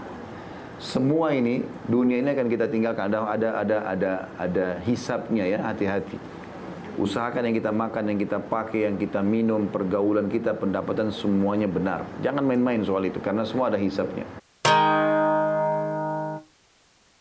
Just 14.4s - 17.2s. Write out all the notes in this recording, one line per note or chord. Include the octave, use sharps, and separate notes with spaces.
D#3 G#3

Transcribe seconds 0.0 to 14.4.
Semua ini, dunia ini akan kita tinggalkan. Ada ada ada ada ada hisapnya ya, hati-hati. Usahakan yang kita makan, yang kita pakai, yang kita minum, pergaulan kita, pendapatan semuanya benar. Jangan main-main soal itu karena semua ada hisapnya.